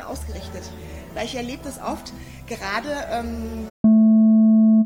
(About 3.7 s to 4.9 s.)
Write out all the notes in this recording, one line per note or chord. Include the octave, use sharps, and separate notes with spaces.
A3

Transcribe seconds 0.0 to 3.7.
ausgerichtet. Weil ich erlebe das oft, gerade ähm,